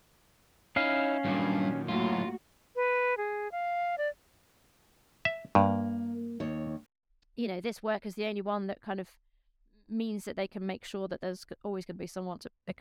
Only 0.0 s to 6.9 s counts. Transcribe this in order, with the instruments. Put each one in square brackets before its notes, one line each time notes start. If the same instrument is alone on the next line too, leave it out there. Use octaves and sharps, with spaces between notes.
[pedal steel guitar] C#4 F5 [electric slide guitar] D#4 E4 D#5 [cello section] C#5
[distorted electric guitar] G2 [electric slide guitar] A#2 D#3 F#3
[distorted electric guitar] F#2 A2 [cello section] A3 A#3 F#4 [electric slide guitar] F4
[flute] B4
G#4
F5
D5
[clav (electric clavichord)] E5
[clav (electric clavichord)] G2 [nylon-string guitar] A#3
[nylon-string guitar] D#2 C#5